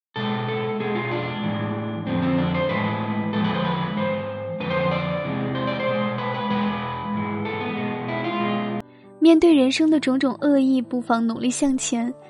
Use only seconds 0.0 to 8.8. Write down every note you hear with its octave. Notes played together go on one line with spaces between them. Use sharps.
B2 G#3 A4
A4
B2 G#3 G#4
F4
D4
A2 E3 G#3
F2 D3 F3 C4
C4
D4
C5
A2 E3 G#3 B4
E2 D3 F3 G#3 A4
B4
C5
B4
G#2 E3 C5
F2 D3 F3 B4
C5
C5
D5
E2 C3 E3 G#3
C5
D5
C5
B2 G#3
B4
B4
E2 B2 G#3 B4
G#2 E3 G#3
A4
B3
B2 G#3
E4
F4
B2 G#3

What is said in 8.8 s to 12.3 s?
面对人生的种种恶意，不妨努力向前，